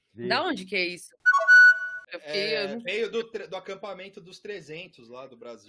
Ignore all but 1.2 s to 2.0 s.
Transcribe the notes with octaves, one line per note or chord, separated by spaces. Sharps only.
F#6
C#6
E5
F#6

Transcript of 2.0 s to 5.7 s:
Eu fiquei, É, eu não- veio do, do acampamento dos 300 lá do Brasil.